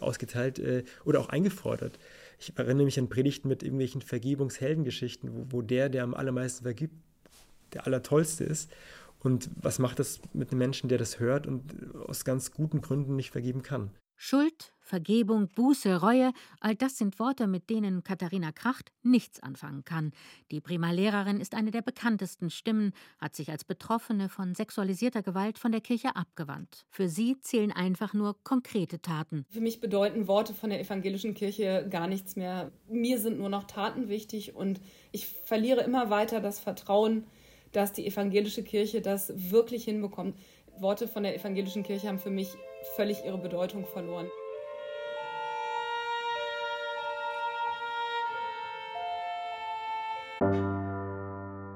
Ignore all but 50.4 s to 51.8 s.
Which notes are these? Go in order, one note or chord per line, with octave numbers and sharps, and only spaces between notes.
G2 G3 D4